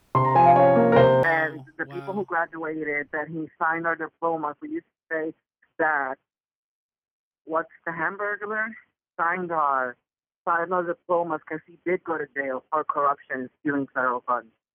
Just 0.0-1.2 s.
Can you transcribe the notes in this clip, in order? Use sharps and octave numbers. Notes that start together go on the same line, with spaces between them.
C3 C6
A#5
F3 G#5
F5
C#4 C#5
A#3
A#4
C3 C5